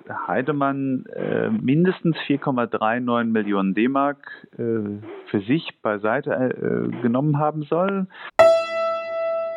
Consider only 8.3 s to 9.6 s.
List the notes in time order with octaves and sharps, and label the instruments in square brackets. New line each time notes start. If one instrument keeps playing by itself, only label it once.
[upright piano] E5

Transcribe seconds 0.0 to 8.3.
Heidemann äh, mindestens 4,39 Millionen D-Mark äh, für sich beiseite äh, genommen haben soll.